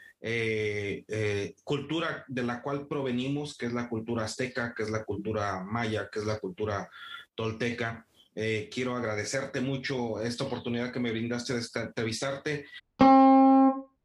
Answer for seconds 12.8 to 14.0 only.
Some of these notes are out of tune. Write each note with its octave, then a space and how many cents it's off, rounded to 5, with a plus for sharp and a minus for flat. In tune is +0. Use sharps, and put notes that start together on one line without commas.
C4 +40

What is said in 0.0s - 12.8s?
eh, eh, cultura de la cual provenimos, que es la cultura azteca, que es la cultura maya, que es la cultura tolteca. Quiero agradecerte mucho esta oportunidad que me brindaste de entrevistarte.